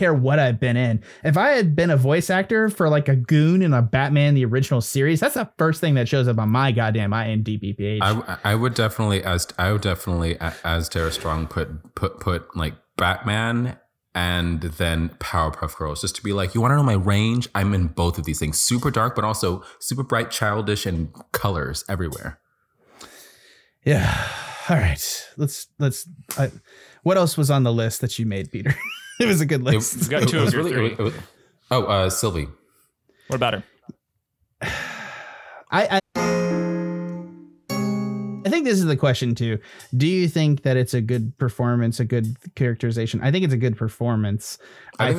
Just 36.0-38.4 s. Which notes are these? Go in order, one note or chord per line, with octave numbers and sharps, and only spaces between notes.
F3 G#3 A#3 A5 B5
D4 E4
C3 G#3 C#5